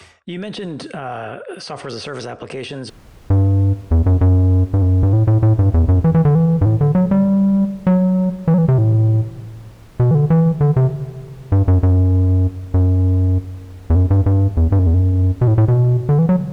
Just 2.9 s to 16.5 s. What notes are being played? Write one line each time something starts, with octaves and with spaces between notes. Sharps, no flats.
G2
E2
F#2
F#2
G2
F#2
G2
A2
A2
A2
G2
E2
F#2
E3
E3
D3
E3
G2
A2
D3
F#3
G3
F#3
E3
F#3
E3
C3
A2
B2
E3
D3
E3
D3
C3
G2
F#2
F#2
F#2
E2
F#2
G2
G2
E2
G2
F#2
E2
F#2
B2
A2
A2
B2
D3
E3
F#3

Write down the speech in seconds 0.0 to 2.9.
you mentioned uh, software as a service applications.